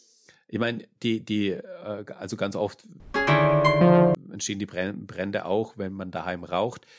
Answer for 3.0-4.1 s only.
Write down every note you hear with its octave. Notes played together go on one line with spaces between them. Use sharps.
C#4 G#4
D3 D#3 E4
C6
F3